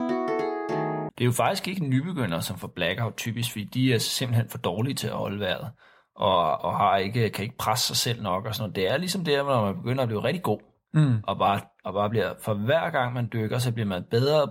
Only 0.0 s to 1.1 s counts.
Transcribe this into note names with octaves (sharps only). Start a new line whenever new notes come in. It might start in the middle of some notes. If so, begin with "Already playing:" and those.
Already playing: B3 E4
F#4
A4
G#4
D#3 F#3 A3 G#4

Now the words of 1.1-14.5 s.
Det er jo faktisk ikke nybegynder, som får blackout typisk, fordi de er simpelthen for dårlige til at holde vejret og, og har ikke, kan ikke presse sig selv nok og sådan noget. Det er ligesom det, når man begynder at blive rigtig god, mm. og, bare, og bare bliver, for hver gang man dykker, så bliver man bedre og